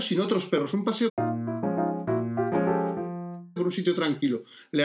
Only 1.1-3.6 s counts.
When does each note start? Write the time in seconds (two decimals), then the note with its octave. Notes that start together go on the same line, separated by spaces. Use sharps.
1.18 A#2 D#4 F4
1.47 E4
1.63 F3 G#3 C#4
1.77 D#4 F4
2.07 A#2 E4 F#4
2.37 F4 G4
2.52 F3 G#3 C#4
2.67 G4 A4
2.97 F3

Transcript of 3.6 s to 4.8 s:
por un sitio tranquilo. Le